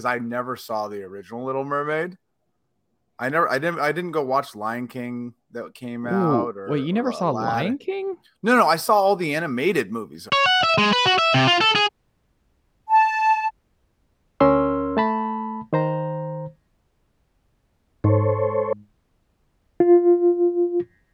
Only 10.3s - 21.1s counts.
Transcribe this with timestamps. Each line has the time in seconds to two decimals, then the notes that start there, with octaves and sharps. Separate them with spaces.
10.33 C#5
10.46 F#5
10.63 E5
10.78 G#3
10.93 B4
11.06 F#4
11.19 E5
11.34 C3
11.47 F4
11.61 A4
11.76 G#4
12.89 A5
14.40 D2 C#4 A#4 C6 E6
14.97 A3 A5 B5
15.73 D#3 C5 A#5
18.04 G#2 A4 C5 C#5
19.80 F4